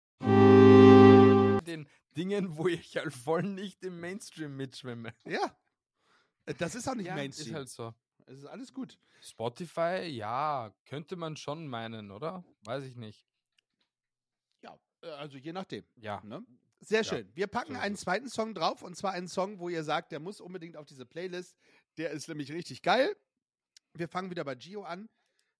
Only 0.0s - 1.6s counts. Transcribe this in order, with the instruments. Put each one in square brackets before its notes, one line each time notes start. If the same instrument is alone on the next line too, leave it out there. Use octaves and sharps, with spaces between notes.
[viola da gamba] G#2 C4 G4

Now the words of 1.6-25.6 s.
den Dingen, wo ich halt voll nicht im Mainstream mitschwimme. Ja. Äh, Das ist auch nicht Ja, Mainstream. ist halt so. Es ist alles gut. Spotify, ja, könnte man schon meinen, oder? Weiß ich nicht. Ja, äh, also je nachdem. Ja. Ne? Sehr Ja, schön. Wir packen einen zweiten Song drauf und zwar einen Song, wo ihr sagt, der muss unbedingt auf diese Playlist. Der ist nämlich richtig geil. Wir fangen wieder bei Gio an.